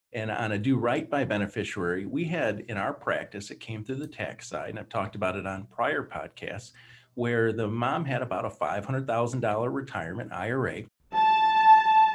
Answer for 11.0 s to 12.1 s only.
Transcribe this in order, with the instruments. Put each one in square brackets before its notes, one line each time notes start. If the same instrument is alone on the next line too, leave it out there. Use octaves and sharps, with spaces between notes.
[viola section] A5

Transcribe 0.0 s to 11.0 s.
And on a do right by beneficiary, we had in our practice, it came through the tax side, and I've talked about it on prior podcasts, where the mom had about a $500,000 retirement IRA.